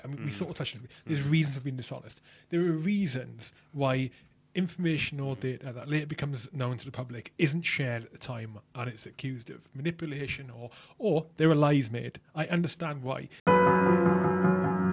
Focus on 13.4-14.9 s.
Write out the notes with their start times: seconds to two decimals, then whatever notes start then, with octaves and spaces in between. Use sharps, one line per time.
13.47 F#2 B4
13.67 F#2
13.86 F3
14.06 F#2
14.24 F#2
14.44 F#2
14.64 F#2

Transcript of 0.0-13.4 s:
I mean we Mm. sort of touched on it. There's reasons for being dishonest. There are reasons why information or data that later becomes known to the public isn't shared at the time and it's accused of manipulation or or there are lies made. I understand why.